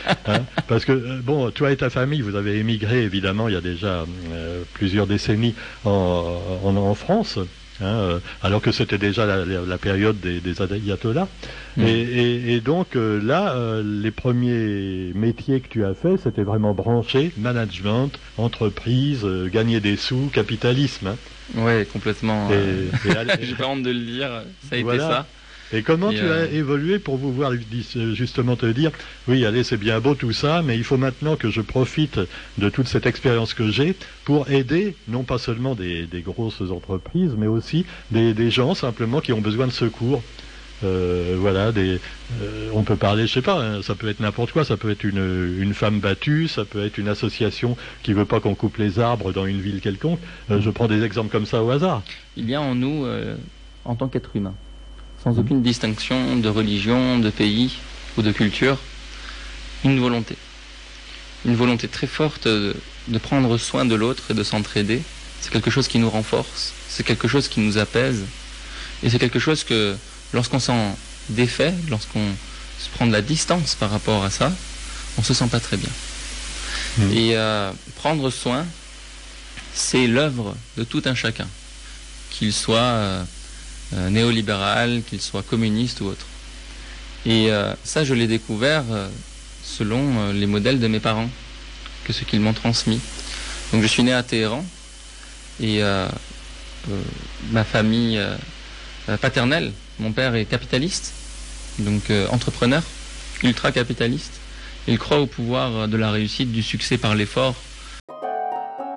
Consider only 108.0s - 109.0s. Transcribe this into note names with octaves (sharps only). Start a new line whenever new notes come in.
D#5 C6
A3 D5 F#5 G5
A#5 E6
C#4 E6